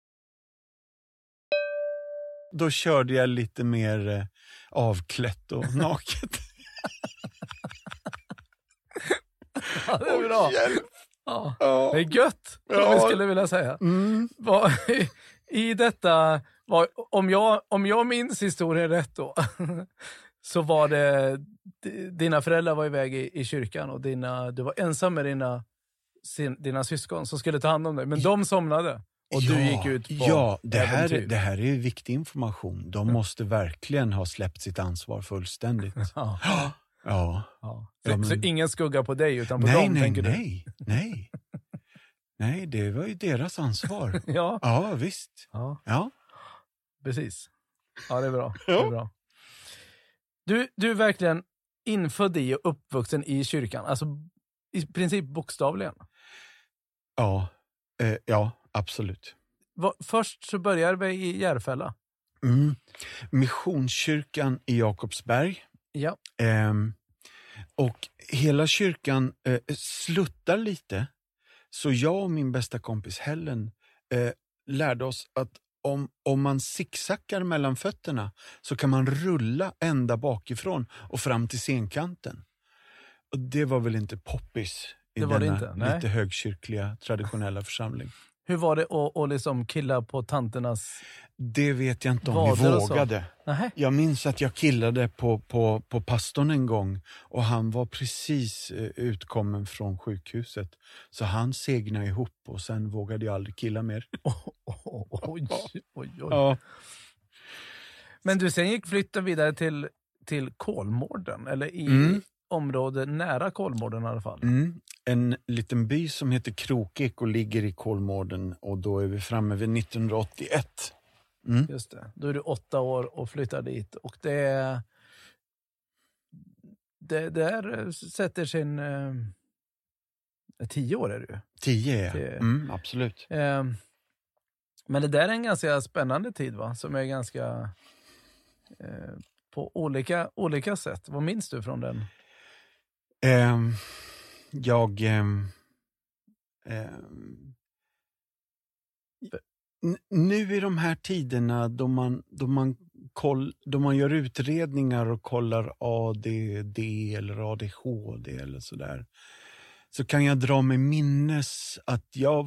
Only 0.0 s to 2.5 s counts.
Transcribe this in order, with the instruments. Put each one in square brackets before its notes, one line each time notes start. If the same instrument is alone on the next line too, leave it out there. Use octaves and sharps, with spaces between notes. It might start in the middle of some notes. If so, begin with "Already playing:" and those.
[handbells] D5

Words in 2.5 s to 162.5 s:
då körde jag lite mer eh, avklätt och naket. ja, det är bra. Ja. Ja. Det är gött, som Ja. jag skulle vilja säga. Mm. I detta, var, om, jag, om jag minns historien rätt då, så var det, dina föräldrar var iväg i, i kyrkan och dina, du var ensam med dina, sin, dina syskon som skulle ta hand om dig. Men de somnade och du gick ut på Ja, det här, äventyr. det här är viktig information. De måste verkligen ha släppt sitt ansvar fullständigt. Ja, Ja. ja. Så, Ja, men- så ingen skugga på dig utan på Nej, dem, nej, tänker du? nej, nej. Nej, det var ju deras ansvar. Ja, Ja, visst. ja, Ja. Precis. Ja, det är bra. Det är bra. Du, du är verkligen infödd i och uppvuxen i kyrkan. Alltså i princip bokstavligen. Ja, eh, ja absolut. Va- Först så började vi i Järfälla. Mm. Missionskyrkan i Jakobsberg. Ja. Ehm, och hela kyrkan eh, sluttar lite. Så jag och min bästa kompis Helen eh, lärde oss att om, om man zigzaggar mellan fötterna så kan man rulla ända bakifrån och fram till scenkanten. Och det var väl inte poppis i Det var det denna inte, lite högkyrkliga traditionella församling. Hur var det att, att liksom killa på tanternas... Det vet jag inte om vi vågade. Jag minns att jag killade på, på, på pastorn en gång och han var precis eh, utkommen från sjukhuset. Så han segnade ihop och sen vågade jag aldrig killa mer. Oj, oj, oj. Ja, Men du, sen gick flytten vidare till, till Kolmården, eller i Mm. område nära Kolmården i alla fall. mm. En liten by som heter Krokek och ligger i Kolmården och då är vi framme vid 1981. Mm. Just det. Då är du åtta år och flyttar dit. Och det, det där sätter sin... Eh, tio år är ju. Tio jag. Mm, absolut. Eh, men det där är en ganska spännande tid, va? Som är ganska... Eh, på olika, olika sätt. Vad minns du från den? Ehm, jag... Eh, eh, nu i de här tiderna då man, då, man koll, då man gör utredningar och kollar ADD eller ADHD eller sådär, så kan jag dra mig minnes att jag